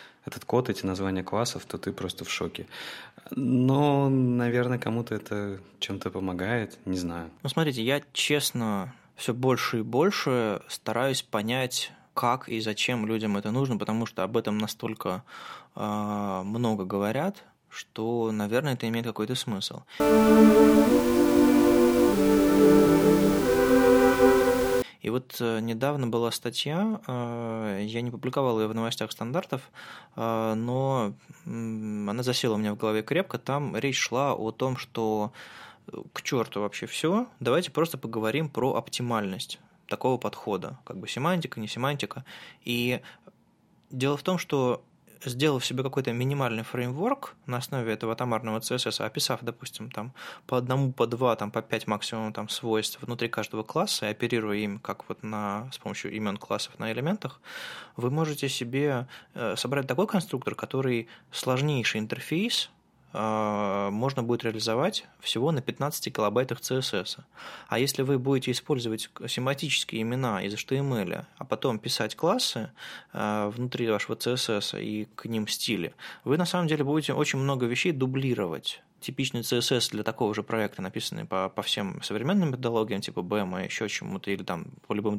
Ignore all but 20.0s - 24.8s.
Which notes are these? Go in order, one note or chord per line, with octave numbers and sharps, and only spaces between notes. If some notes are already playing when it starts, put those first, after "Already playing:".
Already playing: A3 D4 A4
B3 D4 F4
E3 G3 D4 A4
C4 G4 B4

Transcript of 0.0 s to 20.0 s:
этот код, эти названия классов, то ты просто в шоке. Но, наверное, кому-то это чем-то помогает, не знаю. Ну, смотрите, я честно все больше и больше стараюсь понять как и зачем людям это нужно, потому что об этом настолько э, много говорят, что, наверное, это имеет какой-то смысл.